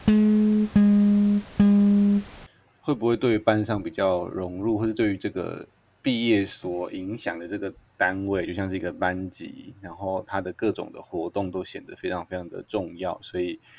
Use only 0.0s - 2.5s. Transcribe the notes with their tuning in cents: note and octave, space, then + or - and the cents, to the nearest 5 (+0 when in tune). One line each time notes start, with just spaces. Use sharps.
G#3 +40
G#3 -25
G#3 -40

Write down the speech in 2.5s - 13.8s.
会不会对于班上比较融入，或者对于这个毕业所影响的这个单位，就像是一个班级，然后它的各种的活动都显得非常非常的重要，所以